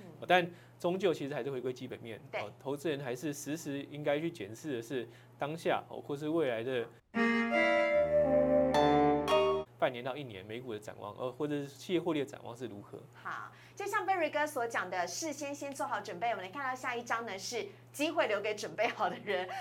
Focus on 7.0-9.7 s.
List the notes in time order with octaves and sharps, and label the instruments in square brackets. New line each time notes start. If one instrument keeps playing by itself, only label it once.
[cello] A#3 G#4
[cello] E4 F5 [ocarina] D5
[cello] D#2
[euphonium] C4
[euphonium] D3 [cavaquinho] A5
[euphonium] G4 [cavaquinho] D#5 A#5 C#6